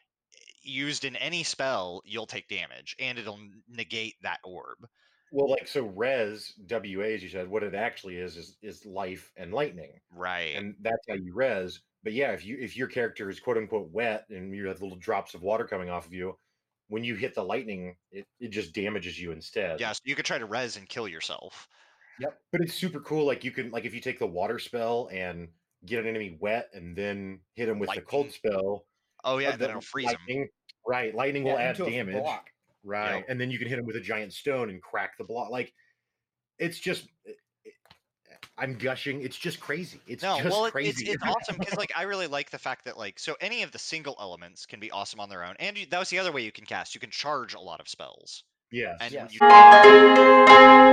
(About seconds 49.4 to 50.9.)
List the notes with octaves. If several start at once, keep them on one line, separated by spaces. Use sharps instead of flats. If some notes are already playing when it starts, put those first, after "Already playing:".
Already playing: A#3 G#4
G#5 C6
D#5 G#5
C4 G#4
C5
C4 G#4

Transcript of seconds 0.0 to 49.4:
eh, used in any spell, you'll take damage and it'll negate that orb. Well, like so, res WA, as you said, what it actually is is is life and lightning, Right. and that's how you res. But yeah, if you if your character is quote unquote wet and you have little drops of water coming off of you, when you hit the lightning, it, it just damages you instead. yeah, so you could try to res and kill yourself. Yep. But it's super cool. Like you can like if you take the water spell and get an enemy wet and then hit him with the cold spell. Oh yeah, uh, then the it'll freeze them. lightning- Right, lightning will add damage. block. Right, Yep. and then you can hit him with a giant stone and crack the block. Like it's just. It- it- I'm gushing. It's just crazy. It's No, just well, it, it's, crazy. it's awesome because like I really like the fact that like so any of the single elements can be awesome on their own, and you, that was the other way you can cast. You can charge a lot of spells. yeah, and when Yes, you yeah.